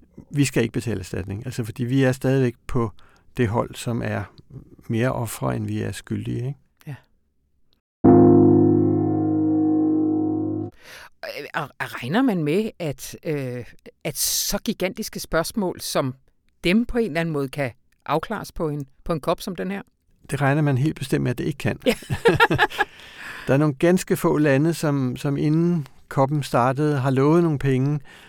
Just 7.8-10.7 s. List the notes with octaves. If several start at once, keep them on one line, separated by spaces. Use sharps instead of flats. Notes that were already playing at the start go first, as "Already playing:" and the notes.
G#2 D#3 C4 F4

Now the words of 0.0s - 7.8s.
vi skal ikke betale erstatning, altså fordi vi er stadigvæk på det hold, som er mere ofre, end vi er skyldige. Ikke? Ja.